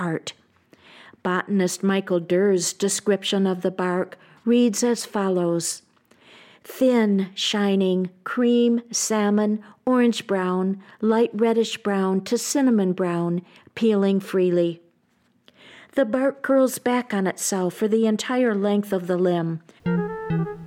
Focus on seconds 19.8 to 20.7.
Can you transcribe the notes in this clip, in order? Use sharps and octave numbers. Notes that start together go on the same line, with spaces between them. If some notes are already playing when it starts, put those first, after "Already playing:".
F3 A#4
G#4
A4
E3 G#4
G4
G#4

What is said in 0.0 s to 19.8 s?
art. Botanist Michael Dirr's description of the bark reads as follows Thin, shining, cream, salmon, orange brown, light reddish brown to cinnamon brown, peeling freely. The bark curls back on itself for the entire length of the limb,